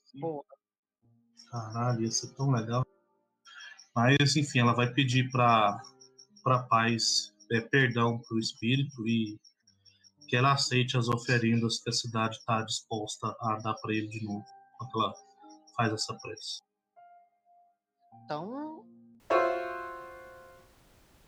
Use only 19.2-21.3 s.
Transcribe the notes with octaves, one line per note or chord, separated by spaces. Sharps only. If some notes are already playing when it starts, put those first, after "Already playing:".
F4 F#4 C5 C#5 E5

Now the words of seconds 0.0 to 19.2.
Pô, Caralho, ia ser tão legal. Mas, enfim, ela vai pedir pra, pra paz é, perdão pro espírito e que ela aceite as oferendas que a cidade está disposta a dar para ele de novo, enquanto ela faz essa prece. Então,